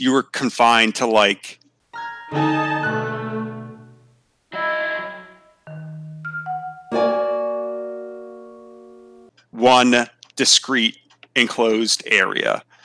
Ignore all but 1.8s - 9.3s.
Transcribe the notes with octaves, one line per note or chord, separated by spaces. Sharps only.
A#5 F6 G#6
D3 D#4 D#5 G#5 A5
B2 A3 F#6
F#3 E4 D#5
D#3
F6
F#5
A#3 F#4 D5 G#5